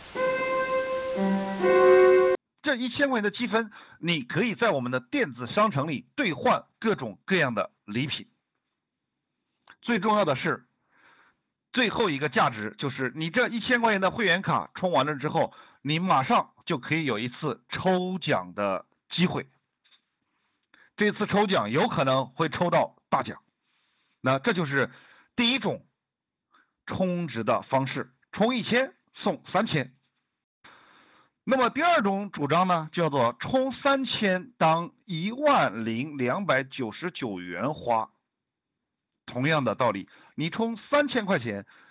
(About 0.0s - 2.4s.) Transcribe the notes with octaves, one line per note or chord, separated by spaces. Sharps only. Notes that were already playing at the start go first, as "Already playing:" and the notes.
C5
G3
F#4 C5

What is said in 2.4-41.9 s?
这一千块钱的积分，你可以在我们的电子商城里兑换各种各样的礼品。最重要的是，最后一个价值就是你这一千块钱的会员卡充完了之后，你马上就可以有一次抽奖的机会。这次抽奖有可能会抽到大奖，那这就是。第一种充值的方式，充一千送三千。那么第二种主张呢，叫做充三千当一万零两百九十九元花。同样的道理，你充三千块钱，